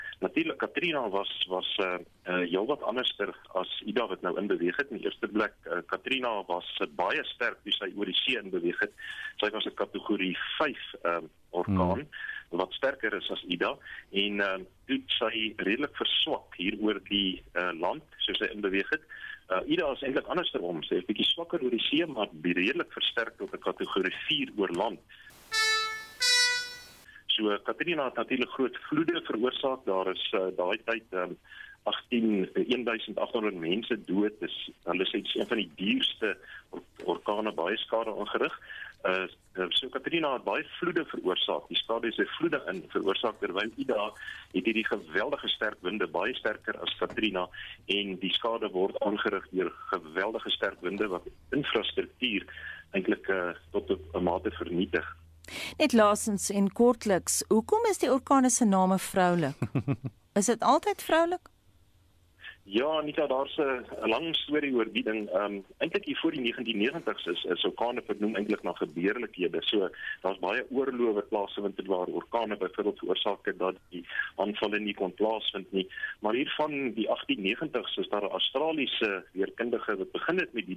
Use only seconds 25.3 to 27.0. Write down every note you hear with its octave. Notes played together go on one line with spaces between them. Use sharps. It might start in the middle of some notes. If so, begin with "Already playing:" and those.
A4
B4